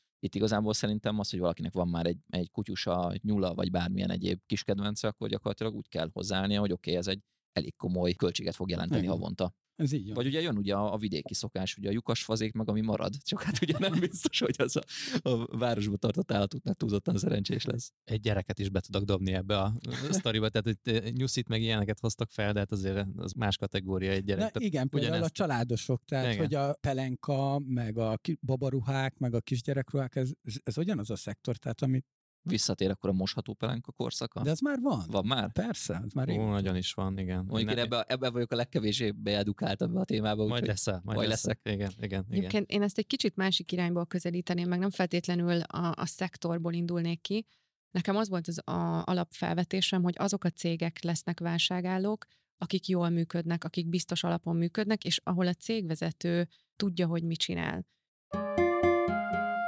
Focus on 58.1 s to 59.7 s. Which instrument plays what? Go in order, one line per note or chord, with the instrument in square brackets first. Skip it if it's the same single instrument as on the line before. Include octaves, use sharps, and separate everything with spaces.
[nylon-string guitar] G#3 [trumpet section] D5
[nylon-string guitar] F4
F4
[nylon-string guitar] G#3 [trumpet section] F5
[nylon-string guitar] G#3